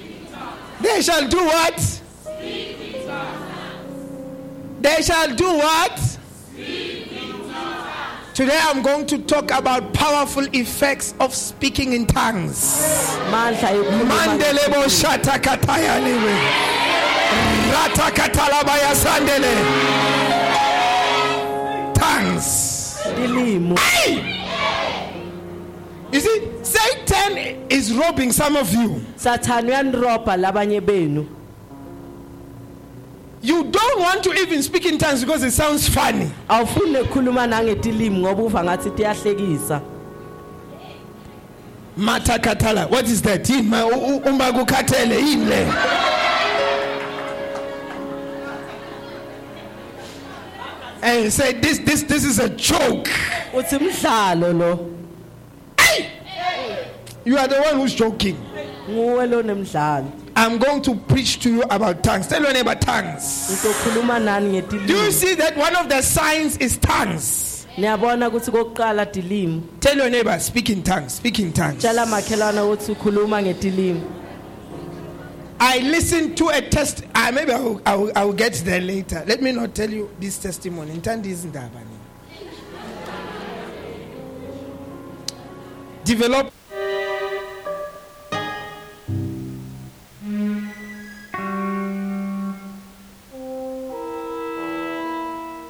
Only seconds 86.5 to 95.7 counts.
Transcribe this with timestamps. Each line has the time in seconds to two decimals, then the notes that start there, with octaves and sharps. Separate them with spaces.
86.72 G4 D5 D#5 B5
87.65 D5 D6
88.32 G#4 D#5
89.08 C2
90.19 G#3
90.53 B6
90.89 G#6
91.34 G3 F#4
93.32 C4
93.92 E4 A#4
94.56 E2
95.04 A#3